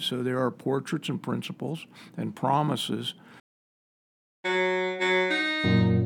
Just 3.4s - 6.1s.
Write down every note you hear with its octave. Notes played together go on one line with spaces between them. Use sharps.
F#3
F#3
D#4
F#2 A#2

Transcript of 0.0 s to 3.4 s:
So there are portraits and principles and promises,